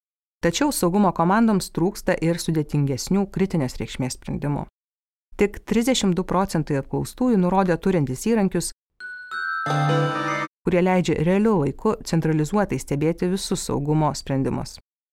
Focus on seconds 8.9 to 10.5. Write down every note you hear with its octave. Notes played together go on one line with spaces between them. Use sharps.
F#6
E6 F#6 G6
D3 C4 D4 F5 D#6
G#3 E4 B4 E6 F#7
D#4 D5
C7 C#7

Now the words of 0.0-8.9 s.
Tačiau saugumo komandoms trūksta ir sudėtingesnių kritinės reikšmės sprendimų. Tik 32 procentai apklaustųjų nurodė turintys įrankius,